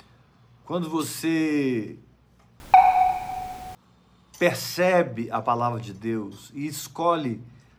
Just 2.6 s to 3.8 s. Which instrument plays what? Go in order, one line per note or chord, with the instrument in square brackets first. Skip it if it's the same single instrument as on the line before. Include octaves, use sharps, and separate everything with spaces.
[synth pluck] F#5